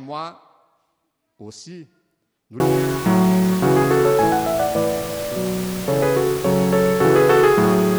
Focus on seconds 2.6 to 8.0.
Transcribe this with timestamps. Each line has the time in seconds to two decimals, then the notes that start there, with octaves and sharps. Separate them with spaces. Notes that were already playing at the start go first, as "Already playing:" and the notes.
Already playing: C#3 E3 F#4
3.06 A2 F#3
3.62 C#3 E3 F#4
3.76 G#4
3.91 F#4 A4
4.05 A4 C#5
4.19 A2 E3 G#5
4.32 F#5
4.46 E5
4.59 D5 F#5
4.75 A2 E3 B4 D5
5.31 B2 F#3
5.88 C#3 E3 A4 C#5
6.02 G#4 B4
6.16 F#4 A4
6.44 C#3 F#3 A4 C#5
6.73 A4 C#5
7.00 C#3 E3 F#4 A4
7.15 G#4 B4
7.29 F#4 A4
7.43 G#4
7.57 A2 F#3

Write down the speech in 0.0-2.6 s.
moi aussi, nous